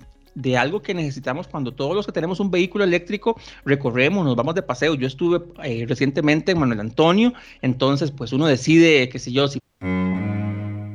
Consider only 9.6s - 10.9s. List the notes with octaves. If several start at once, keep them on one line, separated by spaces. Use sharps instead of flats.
F#2
G#2